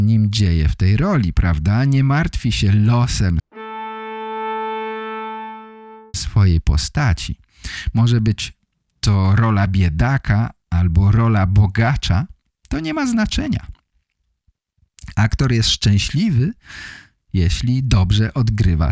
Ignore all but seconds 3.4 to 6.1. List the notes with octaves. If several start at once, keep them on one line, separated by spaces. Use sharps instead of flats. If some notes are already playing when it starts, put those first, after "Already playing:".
A3 A4